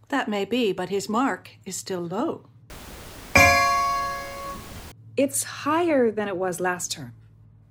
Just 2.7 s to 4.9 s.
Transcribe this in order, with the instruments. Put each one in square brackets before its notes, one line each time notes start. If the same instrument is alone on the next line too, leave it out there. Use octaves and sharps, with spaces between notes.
[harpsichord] C#5 F5 C6 [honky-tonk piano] D7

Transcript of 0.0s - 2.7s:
That may be, but his mark is still low.